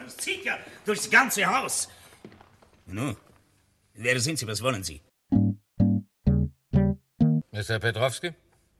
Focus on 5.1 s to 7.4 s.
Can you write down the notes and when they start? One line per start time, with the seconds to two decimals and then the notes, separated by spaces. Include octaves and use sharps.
5.32 G#2 G3 A#3 C#4
5.80 G#2 G3 A#3 C#4
6.27 D#2 C#3 G3
6.73 D#2 C#3 G3
7.20 D#3 A#3